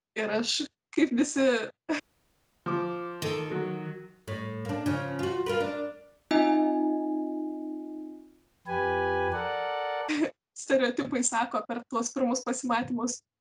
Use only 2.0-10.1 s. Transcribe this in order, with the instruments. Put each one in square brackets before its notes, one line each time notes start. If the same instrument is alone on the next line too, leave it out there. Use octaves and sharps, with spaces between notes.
[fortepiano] F3 D6
[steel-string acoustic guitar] D#3 [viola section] A4
[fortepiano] F#3 [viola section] F#4
[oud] A2
A#3 D4
C#3 F3
F4 F#4
F4 A#4 B4
D4
[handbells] C4 D#4 F4 D#5 E5 G#5
[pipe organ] F2 G4 B4 G#5
A4 A#4 D5 F#5